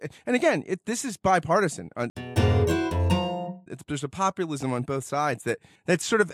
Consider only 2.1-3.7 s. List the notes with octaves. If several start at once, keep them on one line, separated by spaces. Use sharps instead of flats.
B2
F2 G#2 B2 D3 G#3 A#3
E4 F#4 C5 C#5
F2
F3 A#5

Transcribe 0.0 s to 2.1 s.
and again, it, this is bipartisan.